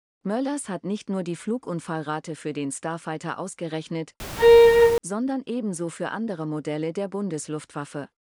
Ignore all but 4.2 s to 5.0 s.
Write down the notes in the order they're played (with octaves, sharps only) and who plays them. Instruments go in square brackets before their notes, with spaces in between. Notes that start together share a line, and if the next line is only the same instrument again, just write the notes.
[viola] A#4